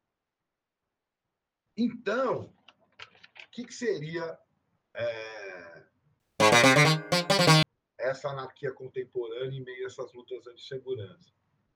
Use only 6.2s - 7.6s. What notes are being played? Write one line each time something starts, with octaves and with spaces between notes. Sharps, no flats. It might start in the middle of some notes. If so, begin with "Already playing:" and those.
G#2
A#2
C3
D3
D#3
F3
G3
F3
D#3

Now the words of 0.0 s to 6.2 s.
Então, o que, que, seria é,